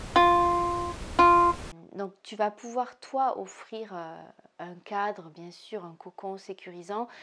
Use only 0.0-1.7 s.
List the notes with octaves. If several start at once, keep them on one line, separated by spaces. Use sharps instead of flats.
F4
F4